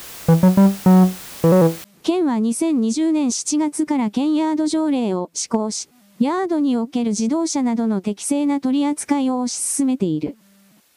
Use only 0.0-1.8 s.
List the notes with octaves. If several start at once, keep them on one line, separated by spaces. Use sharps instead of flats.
E3
F#3
G3
F#3
E3
F#3
E3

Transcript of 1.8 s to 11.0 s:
県は2020年7月から県ヤード条例を施行し、ヤードにおける自動車などの適正な取り扱いを推し進めている。